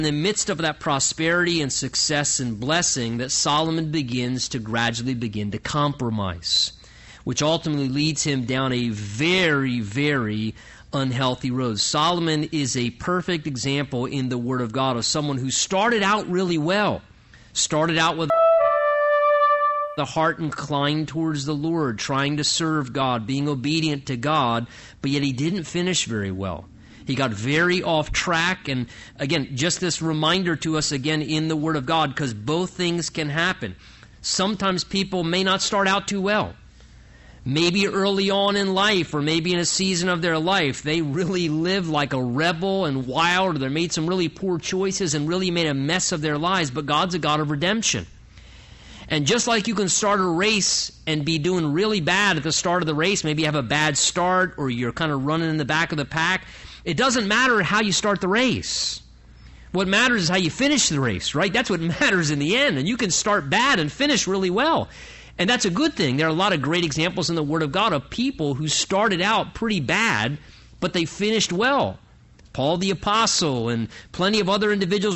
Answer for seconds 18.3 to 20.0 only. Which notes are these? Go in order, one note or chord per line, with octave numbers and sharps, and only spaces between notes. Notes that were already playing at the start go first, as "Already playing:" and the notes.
Already playing: E5
D5